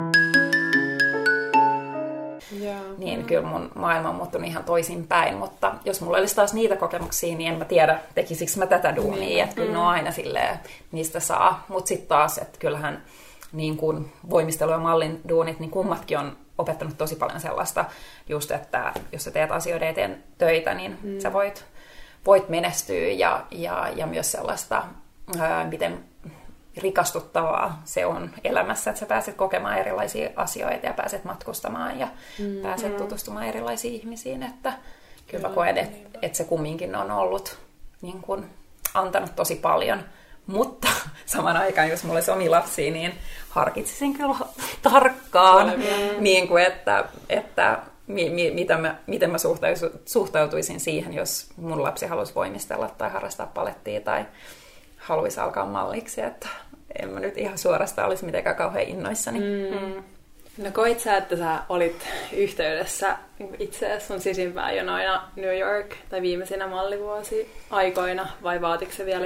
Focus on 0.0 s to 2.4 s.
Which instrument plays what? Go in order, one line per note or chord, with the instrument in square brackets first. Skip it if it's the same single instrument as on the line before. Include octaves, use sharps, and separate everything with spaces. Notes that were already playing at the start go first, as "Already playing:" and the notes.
Already playing: [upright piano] E3
[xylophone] G#6
[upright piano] C#4 [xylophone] G#6
[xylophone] A6
[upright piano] C#3 [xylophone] A6
[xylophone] G#6
[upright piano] A4
[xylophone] F#6
[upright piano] C#3 [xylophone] A5
[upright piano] D#4